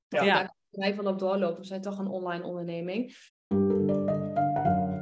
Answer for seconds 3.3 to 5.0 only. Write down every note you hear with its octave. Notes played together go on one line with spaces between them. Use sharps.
G2 G4
A4
D3
D5
D3 D#5
D3 F5
F#5
F#2 F5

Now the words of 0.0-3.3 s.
Ja. ja wij op doorlopen. We zijn toch een online onderneming.